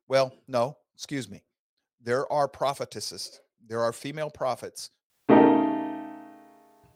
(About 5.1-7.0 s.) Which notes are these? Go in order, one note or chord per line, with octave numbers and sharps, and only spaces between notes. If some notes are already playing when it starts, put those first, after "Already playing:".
C#3 A3 D#4 G4 A#4